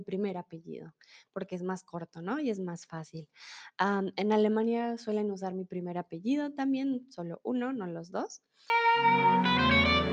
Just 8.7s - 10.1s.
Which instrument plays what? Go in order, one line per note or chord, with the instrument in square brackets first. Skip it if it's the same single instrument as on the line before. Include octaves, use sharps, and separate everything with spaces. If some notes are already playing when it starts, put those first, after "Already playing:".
Already playing: [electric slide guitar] A#4
[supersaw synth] C#3 F#3 B3
[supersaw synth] E2 C#3 F#3 A3 [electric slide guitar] B4
[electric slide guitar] C5
C#5
D5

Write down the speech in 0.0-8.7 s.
primer apellido, porque es más corto, ¿no? Y es más fácil. Am, en Alemania suelen usar mi primer apellido también, solo 1, no los 2,